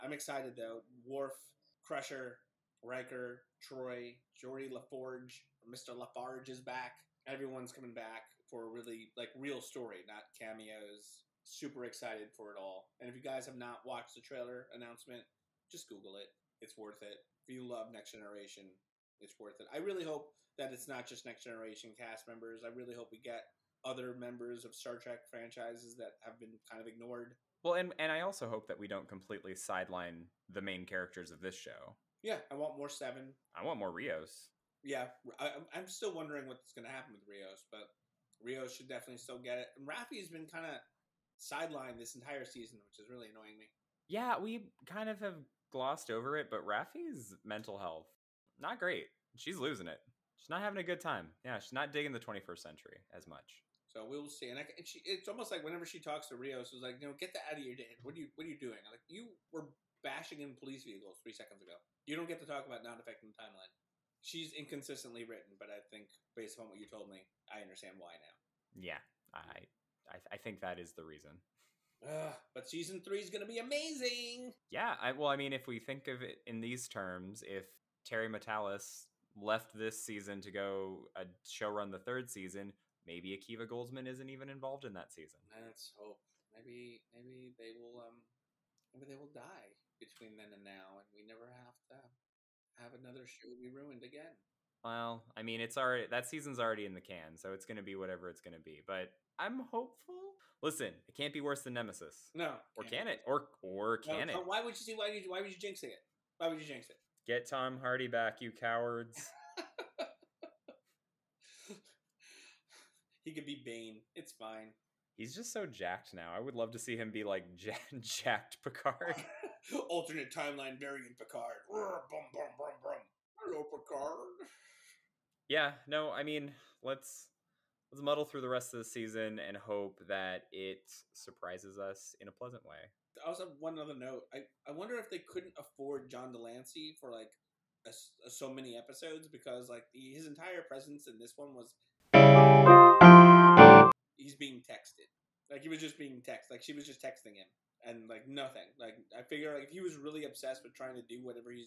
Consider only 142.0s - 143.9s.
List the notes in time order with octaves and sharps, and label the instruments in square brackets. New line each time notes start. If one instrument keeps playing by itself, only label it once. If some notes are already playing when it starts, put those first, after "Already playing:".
[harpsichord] C#3 G3 E4
[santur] G4 [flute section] G#5
[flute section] F4 D#6 [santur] C5 D#5
[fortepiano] F3 [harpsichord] E4 G5 [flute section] C6
[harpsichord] A1 D3 G3 [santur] C5 D6 [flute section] G5 A#5 F#6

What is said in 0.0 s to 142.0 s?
I'm excited though. Worf, Crusher, Riker, Troi, Geordi LaForge, Mr. LaForge is back everyone's coming back for a really like real story, not cameos. Super excited for it all. And if you guys have not watched the trailer announcement, just Google it. It's worth it. If you love Next Generation, it's worth it. I really hope that it's not just Next Generation cast members. I really hope we get other members of Star Trek franchises that have been kind of ignored. Well, and and I also hope that we don't completely sideline the main characters of this show. Yeah, I want more Seven. I want more Rios yeah, I, am still wondering what's going to happen with Rios, but Rios should definitely still get it. And Raffi has been kind of sidelined this entire season, which is really annoying me. Yeah, we kind of have glossed over it, but Raffi's mental health not great. She's losing it. She's not having a good time. Yeah, she's not digging the 21st century as much. So we will see. And, I, and she, it's almost like whenever she talks to Rios, it's like, you know, get that out of your head. What are you, what are you doing? Like you were bashing in police vehicles three seconds ago. You don't get to talk about not affecting the timeline she's inconsistently written, but I think based on what you told me, I understand why now. Yeah, I I, I think that is the reason. Uh, but season three is going to be amazing. Yeah, I well, I mean, if we think of it in these terms, if Terry Matalas left this season to go a show run the third season, maybe Akiva Goldsman isn't even involved in that season. Let's hope. Maybe maybe they will um maybe they will die between then and now, and we never have to have another show be ruined again. Well, I mean, it's already that season's already in the can, so it's going to be whatever it's going to be. But I'm hopeful. Listen, it can't be worse than Nemesis. No, or can it? Or or can no, it? Why would you see? Why would you? Why would you jinx it? Why would you jinx it? Get Tom Hardy back, you cowards. he could be Bane. It's fine. He's just so jacked now. I would love to see him be like jacked Picard. Alternate timeline variant Picard. Brum, brum, brum, brum. Hello, Picard. Yeah, no, I mean, let's let's muddle through the rest of the season and hope that it surprises us in a pleasant way. I also have one other note. I, I wonder if they couldn't afford John de Lancie for like a, a, so many episodes because like the, his entire presence in this one was